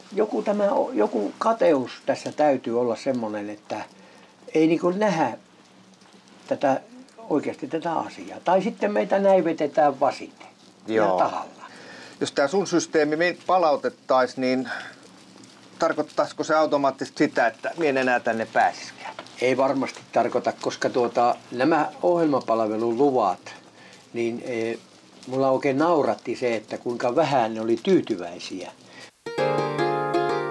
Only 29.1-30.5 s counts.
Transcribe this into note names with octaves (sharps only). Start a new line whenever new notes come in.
A#4
D3 G3 A#3 G#4 C5
G4 A#4
F4 G#4
F4 G#4
G4 A#4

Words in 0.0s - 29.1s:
Joku, tämä, joku kateus tässä täytyy olla semmoinen, että ei niin nähdä tätä, oikeasti tätä asiaa. Tai sitten meitä näivetetään vasite Joo. ja tahalla. Jos tämä sun systeemi palautettaisiin, niin tarkoittaisiko se automaattisesti sitä, että mien enää tänne pääsisikään? Ei varmasti tarkoita, koska tuota, nämä ohjelmapalvelun luvat, niin e, mulla oikein nauratti se, että kuinka vähän ne oli tyytyväisiä.